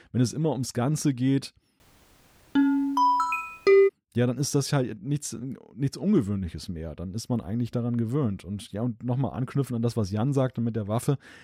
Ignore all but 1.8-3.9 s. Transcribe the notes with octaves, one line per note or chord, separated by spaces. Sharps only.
C#4
B5
E6
D#7
G4